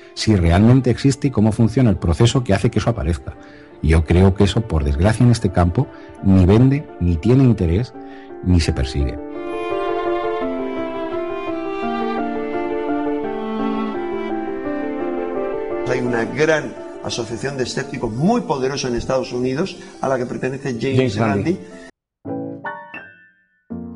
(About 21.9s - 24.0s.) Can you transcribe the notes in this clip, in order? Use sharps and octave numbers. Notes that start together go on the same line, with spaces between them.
A2 C#3 E3 C#4 B4 G5
D5 A5 A#5 C#6 F#6 A6
G6 A6 E7
F2 A#3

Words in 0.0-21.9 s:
si realmente existe y cómo funciona el proceso que hace que eso aparezca. Yo creo que eso, por desgracia en este campo, ni vende, ni tiene interés, ni se persigue. Hay una gran asociación de escépticos muy poderosa en Estados Unidos, a la que pertenece James, Randi